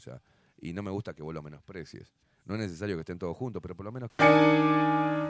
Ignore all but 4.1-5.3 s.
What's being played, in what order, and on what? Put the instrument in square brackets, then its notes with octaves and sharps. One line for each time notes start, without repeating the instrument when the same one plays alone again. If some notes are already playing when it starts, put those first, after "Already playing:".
[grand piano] D#3 D4 D5 G#5 C#7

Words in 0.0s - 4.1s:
sea, y no me gusta que vos los menosprecies. No es necesario que estén todos juntos, pero por lo menos